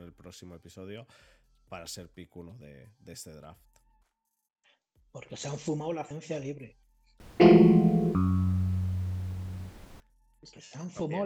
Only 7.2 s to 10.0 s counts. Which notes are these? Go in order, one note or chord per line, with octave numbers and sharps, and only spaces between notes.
E3 F3 G#3 A3 F4 F#4
F#2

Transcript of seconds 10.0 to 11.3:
se han fumado